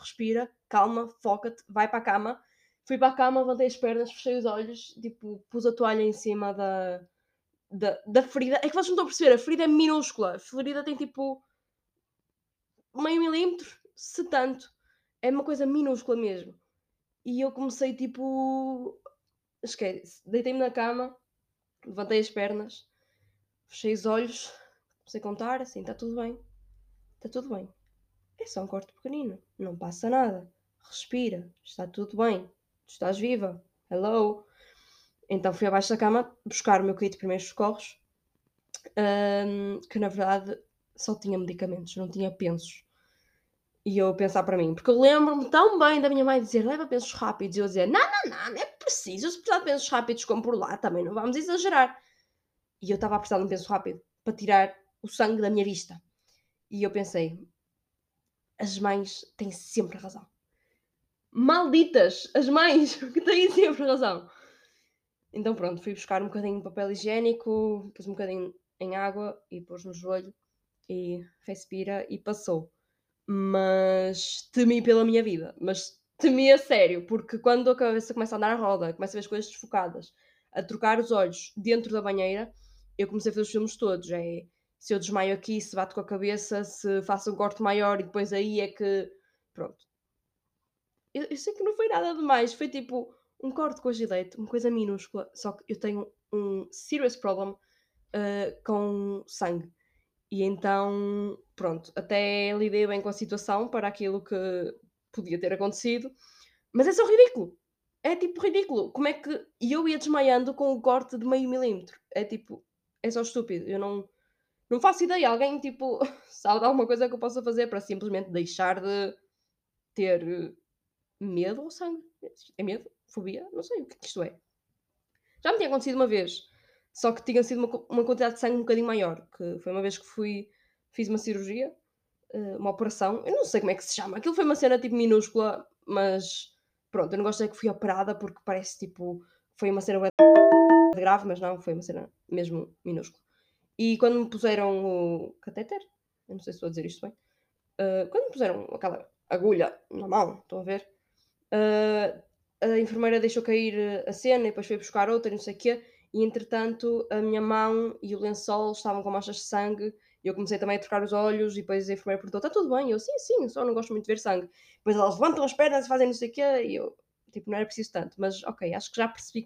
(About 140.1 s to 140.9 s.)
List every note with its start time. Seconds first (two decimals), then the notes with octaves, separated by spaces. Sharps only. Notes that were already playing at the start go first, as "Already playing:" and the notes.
140.19 E4 D#5
140.35 G4 E5
140.52 E4
140.69 E4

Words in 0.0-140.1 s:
respira, calma, foca-te, vai para a cama. Fui para a cama, levantei as pernas, fechei os olhos, tipo, pus a toalha em cima da, da, da ferida. É que vocês não estão a perceber, a ferida é minúscula. A ferida tem tipo meio milímetro, se tanto. É uma coisa minúscula mesmo. E eu comecei tipo. Esquece. Deitei-me na cama, levantei as pernas, fechei os olhos, a contar, assim, está tudo bem. Está tudo bem. É só um corte pequenino, não passa nada. Respira, está tudo bem. Tu estás viva. Hello. Então fui abaixo da cama buscar o meu kit de primeiros socorros, um, que na verdade só tinha medicamentos, não tinha pensos. E eu pensar para mim, porque eu lembro-me tão bem da minha mãe dizer leva pensos rápidos, e eu dizer não, não, não, não é preciso, se precisar de pensos rápidos, como por lá, também não vamos exagerar. E eu estava a precisar de um penso rápido para tirar o sangue da minha vista. E eu pensei, as mães têm sempre razão. Malditas as mães que têm sempre razão. Então pronto, fui buscar um bocadinho de papel higiênico, pus um bocadinho em água e pus no joelho e respira e passou. Mas temi pela minha vida, mas temi a sério, porque quando a cabeça começa a andar à roda, começa a ver as coisas desfocadas, a trocar os olhos dentro da banheira, eu comecei a fazer os filmes todos. É se eu desmaio aqui, se bato com a cabeça, se faço um corte maior e depois aí é que. Pronto. Eu, eu sei que não foi nada demais, foi tipo um corte com a gilete, uma coisa minúscula, só que eu tenho um serious problem uh, com sangue. E então, pronto, até lidei bem com a situação para aquilo que podia ter acontecido, mas é só ridículo. É tipo ridículo. Como é que. E eu ia desmaiando com o corte de meio milímetro. É tipo. É só estúpido. Eu não. Não faço ideia. Alguém, tipo, sabe alguma coisa que eu possa fazer para simplesmente deixar de ter medo ou sangue? É medo? Fobia? Não sei o que, é que isto é. Já me tinha acontecido uma vez. Só que tinha sido uma, uma quantidade de sangue um bocadinho maior. Que foi uma vez que fui. Fiz uma cirurgia. eh, Uma operação. Eu não sei como é que se chama. Aquilo foi uma cena tipo minúscula. Mas. Pronto, eu não dizer que fui operada porque parece tipo. Foi uma cena